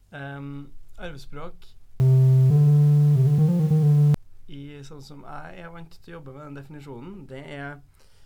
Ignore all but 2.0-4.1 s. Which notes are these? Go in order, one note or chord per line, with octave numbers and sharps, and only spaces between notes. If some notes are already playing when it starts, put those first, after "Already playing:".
Already playing: C3
D3
C3
D3
D#3
F3
D#3
D#3
D3